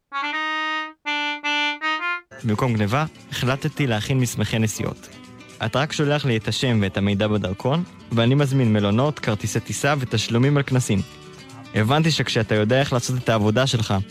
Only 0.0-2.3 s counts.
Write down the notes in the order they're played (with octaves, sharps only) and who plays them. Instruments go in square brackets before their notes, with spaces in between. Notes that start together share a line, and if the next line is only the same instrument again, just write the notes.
[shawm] C#4
D4
D#4
D4
D4
D#4
F4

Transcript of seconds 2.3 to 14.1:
במקום גנבה, החלטתי להכין מסמכי נסיעות. אתה רק שולח לי את השם ואת המידע בדרכון, ואני מזמין מלונות, כרטיסי טיסה ותשלומים על כנסים. הבנתי שכשאתה יודע איך לעשות את העבודה שלך,